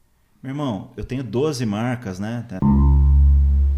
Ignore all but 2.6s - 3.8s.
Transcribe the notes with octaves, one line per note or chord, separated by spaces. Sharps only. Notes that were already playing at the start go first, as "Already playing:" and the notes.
C#2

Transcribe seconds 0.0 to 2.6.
Meu irmão, eu tenho 12 marcas, né?